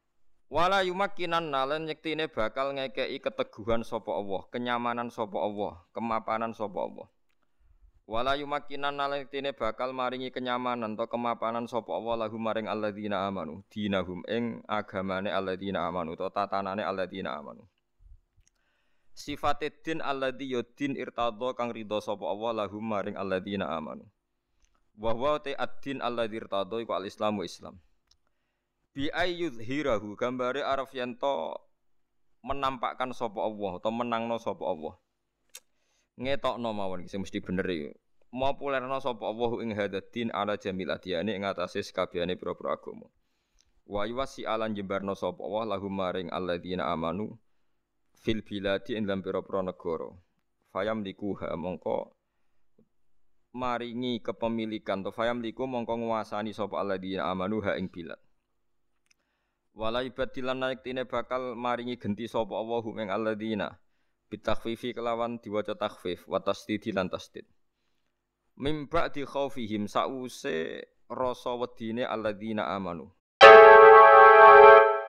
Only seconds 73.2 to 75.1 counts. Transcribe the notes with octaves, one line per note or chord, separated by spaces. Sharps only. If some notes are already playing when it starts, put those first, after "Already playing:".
G#4 A4 C#5 E5 G5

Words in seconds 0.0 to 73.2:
Wala yumakkinan nalen nyektine bakal ngekei keteguhan sapa Allah, kenyamanan sapa Allah, kemapanan sapa Allah. Wala yumakkinan nalen nyektine bakal maringi kenyamanan atau kemapanan sapa Allah lahum maring alladzina amanu, dinahum ing agamane alladzina amanu, atau tatanane alladzina amanu. Sifate din alladzi yudin irtadha kang ridho sapa Allah lahum maring alladzina amanu. Wa huwa ta ad-din alladzi irtadha iku al-islamu Islam. Bi ayyudhirahu gambare araf yanto menampakkan sapa Allah atau menangno sapa Allah. Ngetokno mawon sing mesti bener iki. Populerno sapa Allah ing hadatin ala jamil adiyane ing atase sakabehane pira-pira agama. Wa yuwasi alan jembarno sapa Allah lahum maring alladzina amanu fil biladi ing dalam pira-pira negara. Fayam likuha mongko maringi kepemilikan to fayam liku mongko nguasani sapa alladzina amanu ha ing bilad. Wala ibadilan naik tine bakal maringi genti sapa Allah ing alladzina bitakhfifi kelawan diwaca takhfif wa tasdidi tasdid. Mim ba'di khaufihim sause rasa wedine alladzina amanu.